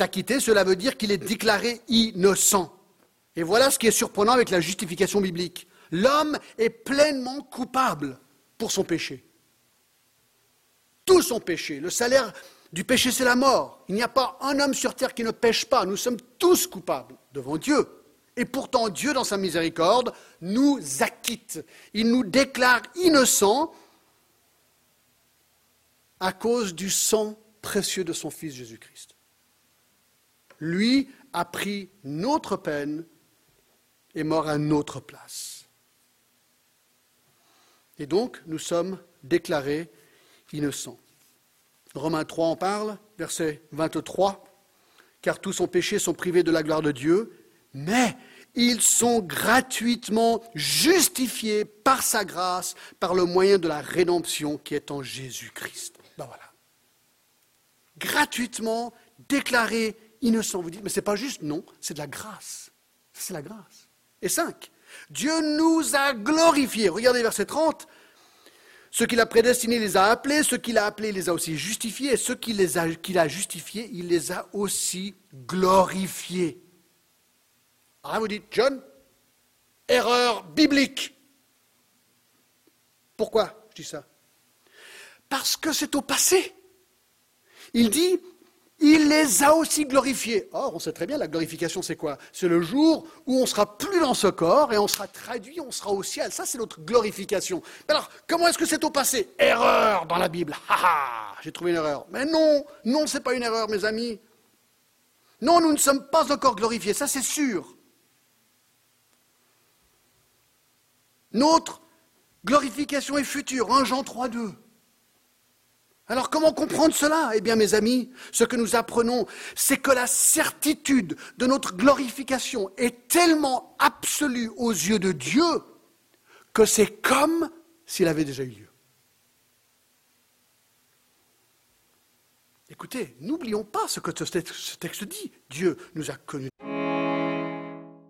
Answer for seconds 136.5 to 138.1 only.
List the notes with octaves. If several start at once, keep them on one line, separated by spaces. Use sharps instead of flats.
E3 G#3 C#4